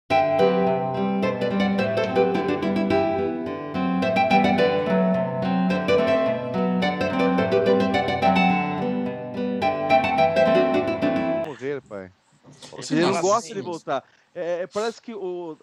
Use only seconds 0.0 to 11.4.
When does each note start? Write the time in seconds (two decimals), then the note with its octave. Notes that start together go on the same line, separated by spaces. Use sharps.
0.10 D3 E5 G5
0.38 F#3 C4 G4 B4
0.67 C3
0.94 G3 C4
1.22 B2 A4 C5
1.41 B4 D5
1.50 G3 C4
1.60 D5 F#5
1.78 A2 C5 E5
1.97 A4 C5
2.06 F#3 C4
2.16 G4 B4
2.34 D3 E4 G4
2.48 D4 F#4
2.62 G3 B3 E4
2.76 E4
2.90 E3 E4 G4
3.18 B3
3.46 D3
3.74 F#3 C4
4.02 A2 C5 E5
4.16 E5 G5
4.30 E3 G3 B3 E5 G5
4.44 D5 F#5
4.58 D3 B4 D5
4.86 F#3 A3
5.14 C3
5.42 F#3 C4
5.69 D3 C5 E5
5.88 B4 D5
5.98 A3 C4
6.07 C5 E5
6.26 B2
6.54 F#3 B3
6.82 D3 D5 F#5
7.01 C5 E5
7.10 F#3 C4
7.19 B4 D5
7.38 A2 A4 C5
7.52 G4 B4
7.66 G3 C4 B4 D5
7.80 C5 E5
7.94 C3 D5 F#5
8.08 D5 F#5
8.22 F#3 A3 C4 E5 G5
8.36 F#5 A5
8.50 D3
8.78 G3 B3
9.06 B2
9.34 G3 B3
9.61 D3 E5 G5
9.89 A3 C4 E5 G5
10.04 F#5 A5
10.17 E3 E5 G5
10.36 C5 E5
10.45 A3 C4
10.54 D4 F#4
10.73 A2 D4 F#4
10.87 E4
11.02 E3 A3 C4 D4
11.16 E4